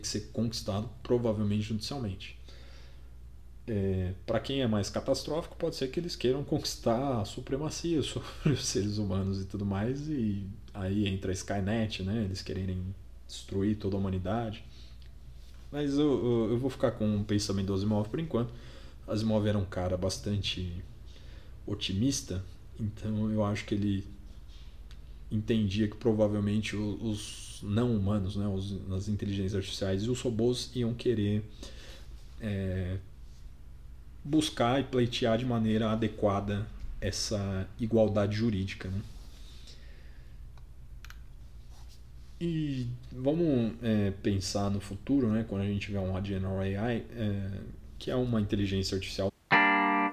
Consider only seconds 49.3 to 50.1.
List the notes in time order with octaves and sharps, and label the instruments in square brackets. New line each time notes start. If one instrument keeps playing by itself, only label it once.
[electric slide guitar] G3 A#3 D4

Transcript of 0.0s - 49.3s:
que ser conquistado provavelmente judicialmente. É, para quem é mais catastrófico, pode ser que eles queiram conquistar a supremacia sobre os seres humanos e tudo mais, e aí entra a Skynet, né? Eles quererem destruir toda a humanidade. Mas eu, eu, eu vou ficar com o pensamento do Asimov por enquanto. Asimov era um cara bastante otimista, então eu acho que ele entendia que provavelmente os não humanos, né, os, as inteligências artificiais e os robôs iam querer é, buscar e pleitear de maneira adequada essa igualdade jurídica. Né? E vamos é, pensar no futuro, né, quando a gente tiver uma General AI, é, que é uma inteligência artificial